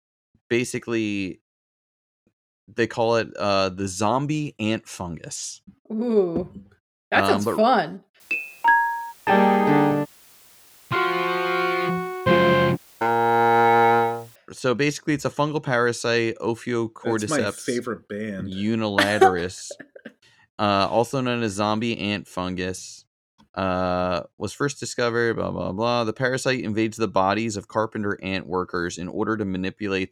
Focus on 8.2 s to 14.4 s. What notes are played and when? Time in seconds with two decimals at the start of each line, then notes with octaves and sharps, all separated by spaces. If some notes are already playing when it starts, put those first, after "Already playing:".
8.31 D#7 E7
8.64 A#5 G#6
9.27 G3 A#3 D#4 G#4 G5 A5
9.67 D3 D4
10.92 F3 F#4 C6 F6
12.27 F#2 C#3 F3 G#3 F4 C5
13.01 A#2